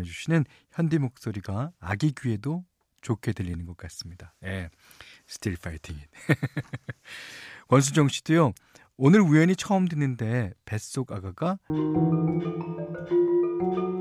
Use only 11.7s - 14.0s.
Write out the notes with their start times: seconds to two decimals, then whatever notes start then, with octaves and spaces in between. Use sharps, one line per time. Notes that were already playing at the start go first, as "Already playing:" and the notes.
Already playing: D#3
11.78 F#4
11.95 E3 F#5
12.12 A4
12.28 F3 G5
12.45 A4
12.61 A#5
12.78 D5
12.94 C5
13.11 F4
13.28 F4
13.43 A4
13.60 F#3 F#5
13.77 A4